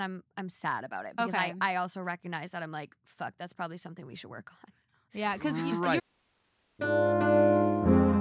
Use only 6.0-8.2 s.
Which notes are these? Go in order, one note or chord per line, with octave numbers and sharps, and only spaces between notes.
G#2 D4 F4
D4
F2 G#3 C4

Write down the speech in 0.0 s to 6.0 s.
I'm I'm sad about it because Okay. I I also recognize that I'm like fuck that's probably something we should work on. Yeah, because you, Right. you